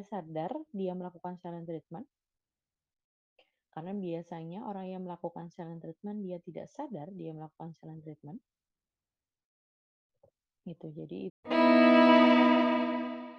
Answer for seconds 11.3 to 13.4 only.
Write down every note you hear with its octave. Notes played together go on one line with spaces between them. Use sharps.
B3 D#4 E4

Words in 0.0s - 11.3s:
sadar dia melakukan silent treatment? Karena biasanya orang yang melakukan silent treatment dia tidak sadar dia melakukan silent treatment. Gitu. Jadi